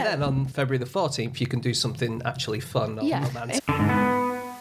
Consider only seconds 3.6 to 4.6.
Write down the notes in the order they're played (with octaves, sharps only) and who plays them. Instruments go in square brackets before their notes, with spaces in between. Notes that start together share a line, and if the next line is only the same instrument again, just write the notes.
[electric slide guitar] D3
G#2
B3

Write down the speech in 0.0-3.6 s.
then on February the 14th, you can do something actually fun or yeah, romantic.